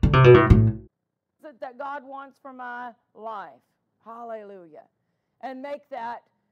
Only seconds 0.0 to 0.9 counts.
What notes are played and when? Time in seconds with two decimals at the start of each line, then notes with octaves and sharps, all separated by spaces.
0.03 D3
0.13 C3
0.24 B2
0.34 A2
0.50 A2